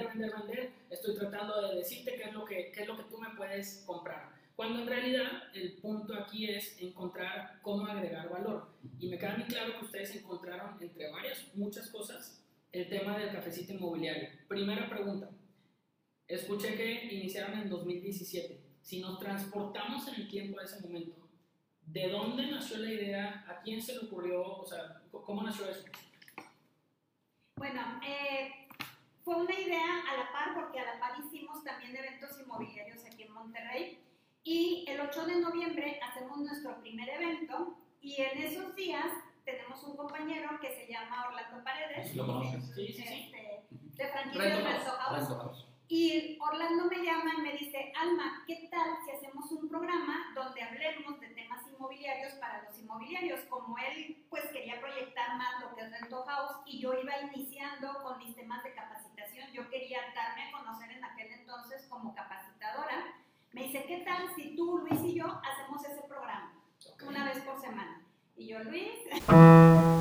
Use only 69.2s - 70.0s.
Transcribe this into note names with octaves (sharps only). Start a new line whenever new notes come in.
E3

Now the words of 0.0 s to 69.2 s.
vender, vender, vender. Estoy tratando de decirte qué es lo que, qué es lo que tú me puedes comprar. Cuando en realidad el punto aquí es encontrar cómo agregar valor. Y me queda muy claro que ustedes encontraron entre varias, muchas cosas, el tema del cafecito inmobiliario. Primera pregunta. Escuché que iniciaron en 2017. Si nos transportamos en el tiempo a ese momento, ¿de dónde nació la idea? ¿A quién se le ocurrió? O sea, ¿cómo nació eso? Bueno, eh, fue una idea a la par, porque a la par hicimos también eventos inmobiliarios aquí en Monterrey. Y el 8 de noviembre hacemos nuestro primer evento y en esos días tenemos un compañero que se llama Orlando Paredes. ¿Lo conoces? Sí, sí, sí. este, de franquicia House. Y Orlando me llama y me dice, Alma, ¿qué tal si hacemos un programa donde hablemos de temas inmobiliarios para los inmobiliarios? Como él pues quería proyectar más lo que es Rento House y yo iba iniciando con mis temas de capacitación, yo quería darme a conocer en aquel entonces como capacitadora. Me dice, ¿qué tal si tú, Luis y yo hacemos ese programa Ok. una vez por semana? Y yo, Luis,